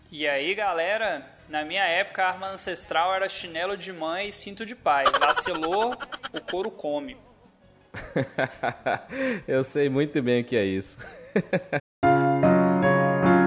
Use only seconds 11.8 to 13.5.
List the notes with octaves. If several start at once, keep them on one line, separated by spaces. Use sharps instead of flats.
C#3 F4 F5
F#3 C#4 F4 D#5
C#3 C#5
F#3 C#4 F4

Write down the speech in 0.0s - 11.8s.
E aí galera, na minha época a arma ancestral era chinelo de mãe e cinto de pai. Vacilou, o couro come. Eu sei muito bem o que é isso.